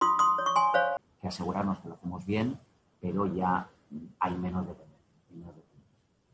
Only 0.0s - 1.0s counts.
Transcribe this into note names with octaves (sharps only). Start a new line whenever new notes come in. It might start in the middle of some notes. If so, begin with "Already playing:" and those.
F4 C6 D#6
C6 D#6
C#5
C#6
G#5 C6
C5 C#5 F5